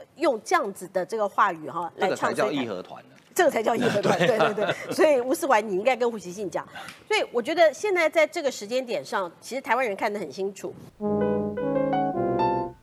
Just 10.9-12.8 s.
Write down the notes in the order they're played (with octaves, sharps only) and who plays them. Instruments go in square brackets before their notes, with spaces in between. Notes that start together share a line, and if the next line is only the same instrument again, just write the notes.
[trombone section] G2 D#3 G#3
[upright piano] B4
[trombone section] D#3 G#3 C#4 [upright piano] B4
[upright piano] C5
F#5
[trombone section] C2 B2 G3 C4 F4
[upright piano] A5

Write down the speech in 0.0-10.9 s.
用这样子的这个话语哈来唱叫义和团这个才叫义和团，对对对。所以吴思怀，你应该跟胡锡进讲。所以我觉得现在在这个时间点上，其实台湾人看得很清楚，